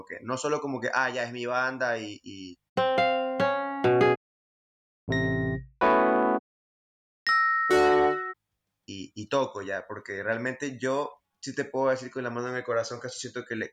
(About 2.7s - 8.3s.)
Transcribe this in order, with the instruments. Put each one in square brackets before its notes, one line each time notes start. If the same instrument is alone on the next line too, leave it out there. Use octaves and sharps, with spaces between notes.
[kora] C4
F5
C#4
B2
G#4
[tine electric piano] A1 C3 A#6
A3 B3 C#4 E4 F#4 B4
[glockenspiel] E6 A#6
[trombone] D3 [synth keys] F#4